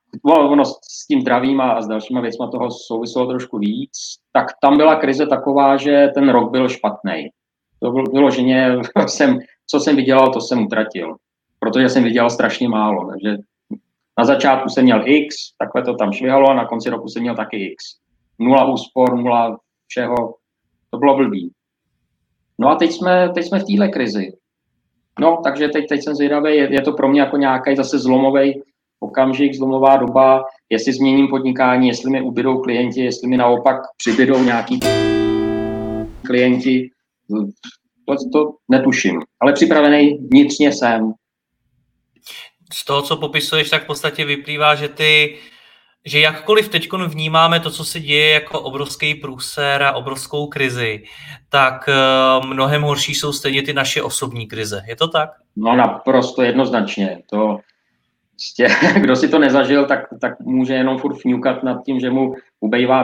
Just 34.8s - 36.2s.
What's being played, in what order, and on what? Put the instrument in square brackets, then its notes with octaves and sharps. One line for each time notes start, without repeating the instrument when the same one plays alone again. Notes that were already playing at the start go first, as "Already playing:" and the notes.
[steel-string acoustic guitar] A2 B3 E4 G4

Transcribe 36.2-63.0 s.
klienti, to, to netuším. Ale připravený vnitřně jsem. Z toho, co popisuješ, tak v podstatě vyplývá, že ty že jakkoliv teď vnímáme to, co se děje jako obrovský průser a obrovskou krizi, tak eh, mnohem horší jsou stejně ty naše osobní krize. Je to tak? No naprosto jednoznačně. To, prostě, kdo si to nezažil, tak, tak může jenom furt fňukat nad tím, že mu ubejvá